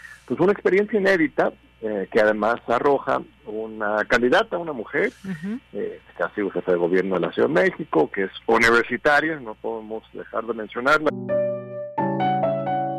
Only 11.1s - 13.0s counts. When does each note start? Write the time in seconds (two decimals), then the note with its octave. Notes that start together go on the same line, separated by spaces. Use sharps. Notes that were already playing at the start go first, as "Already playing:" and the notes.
Already playing: B2 G3
11.29 D5
11.98 C#3 G3 C#4 E4 A5
12.20 F#5
12.43 E5
12.66 F#5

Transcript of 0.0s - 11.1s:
pues una experiencia inédita, eh, que además arroja una candidata, una mujer, eh, que ha sido jefe de gobierno de la Ciudad de México, que es universitaria, no podemos dejar de mencionarla